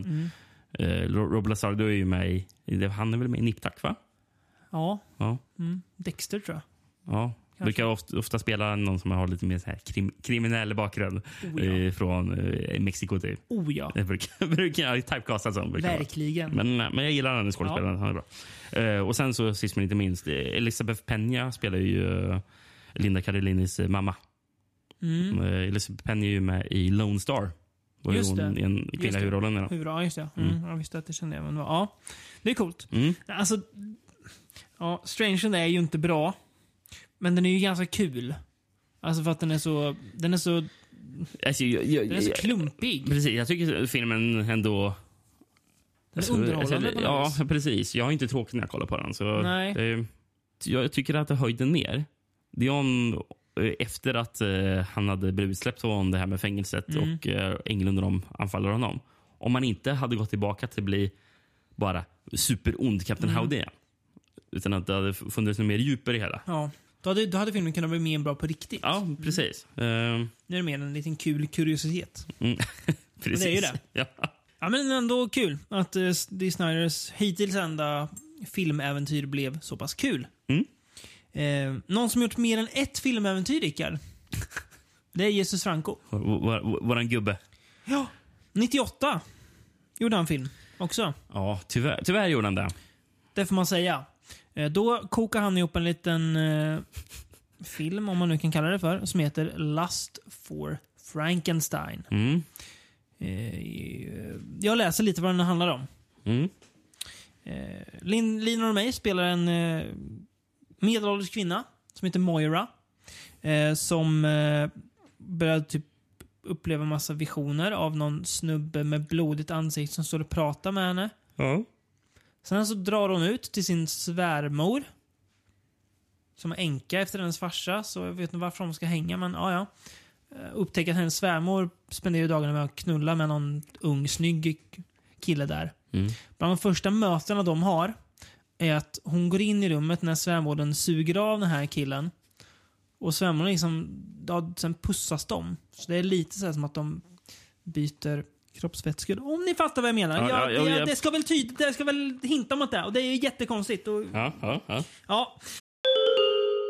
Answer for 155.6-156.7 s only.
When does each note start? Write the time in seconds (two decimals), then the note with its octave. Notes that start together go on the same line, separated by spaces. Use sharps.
155.85 C5
155.96 A4
156.06 A#4
156.17 G#4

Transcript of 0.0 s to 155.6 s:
Mm. Eh, Ro- Robert Lazardo är ju med i, han är väl med i Nip Tuck, va? Ja. Ja. Dexter tror jag. Ja, brukar ofta, ofta spela någon som har lite mer så här krim, kriminell bakgrund. Oh, ja. eh, från eh, Mexiko typ. Oh ja. Det brukar, brukar jag typecasta som. Verkligen. Men, men jag gillar den skådespelaren. Han är bra. Eh, och sen så sist men inte minst, eh, Elisabeth Peña spelar ju eh, Linda Cardellinis eh, mamma. Mm. Elisabeth Peña är ju med i Lone Star. Var ju Just det. hon i en det. huvudrollen. i den. Huvud, ja, just det. Mm. Mm. Jag visste att det kände jag. Men, ja, det är coolt. Mm. Alltså, ja, Strangeland är ju inte bra. Men den är ju ganska kul. Alltså för att den är så... Den är så... Alltså, jag, jag, Den är så klumpig. Precis, jag tycker filmen ändå... Den är underhållande på något Ja, vis. precis. Jag har inte tråkigt när jag kollar på den. Så Nej. Det, jag tycker att det höjde ner. Det är om, eh, efter att eh, han hade blivit släppt från det här med fängelset Mm. och eh, Englund och de anfaller honom. Om man inte hade gått tillbaka till att bli bara superond Captain Mm. Howdy igen. Utan att det hade funnits något mer djup i det hela. Ja. Då hade, då hade filmen kunnat bli mer bra på riktigt. Ja, precis. Eh, Nu är det mer en liten kul kuriositet. mm. Precis. det är ju det. Ja. Ja, men ändå kul att uh, Dee Snyders hittills enda filmäventyr blev så pass kul. Mm. Eh, någon som gjort mer än ett filmäventyr, Rickard. Det är Jesus Franco. Vår, vår, våran gubbe. Ja. 98 gjorde han film också. Ja, tyvärr, tyvärr gjorde han det. Det får man säga. Eh, Då kokade han ihop en liten eh, film, om man nu kan kalla det för, som heter Lust for Frankenstein. Mm. Eh, Jag läser lite vad den handlar om. Mm. Eh, Lin, Lina och mig spelar en eh, medelålders kvinna som heter Moira. Eh, som eh, börjar typ uppleva massa visioner av någon snubbe med blodigt ansikte som står och pratar med henne. Ja. Sen så drar hon ut till sin svärmor. som är änka efter hennes farsa, så jag vet inte varför de ska hänga, men ja, ja. Eh, Upptäcker att hennes svärmor spenderar dagarna med att knulla med någon ung, snygg kille där. Mm. Bland de första mötena de har är att hon går in i rummet när svärmodern suger av den här killen. Och svärmodern liksom, ja, sen pussas de. Så det är lite så som att de byter kroppsvätskor. Om ni fattar vad jag menar. Ja, Ja, ja, det, det ska väl tyd, det ska väl hinta om det. Och det är ju jättekonstigt. Och, Ja, ja, ja.